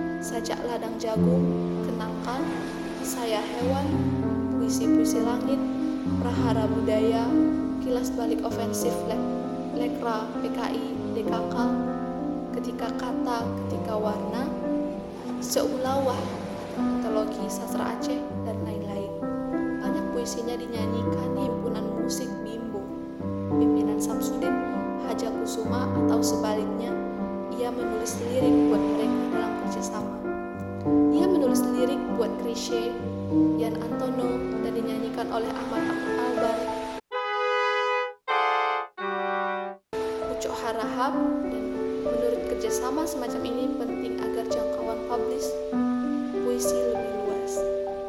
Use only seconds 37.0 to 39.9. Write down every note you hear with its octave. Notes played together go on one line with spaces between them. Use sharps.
G#4 B4
F4 G#4 A4 C5 D5 F#5
G3 F#4 G4